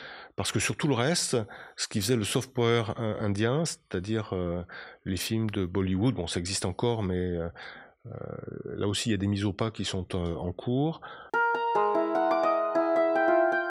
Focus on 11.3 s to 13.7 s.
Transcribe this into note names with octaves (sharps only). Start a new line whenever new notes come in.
A#4
A#5
G#3
E4
F#5
D6
D#5
E4
E5
G5
F4
G5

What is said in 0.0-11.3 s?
Parce que sur tout le reste, ce qui faisait le soft power indien, c'est-à-dire euh, les films de Bollywood, bon ça existe encore, mais euh, euh, là aussi il y a des mises au pas qui sont en cours.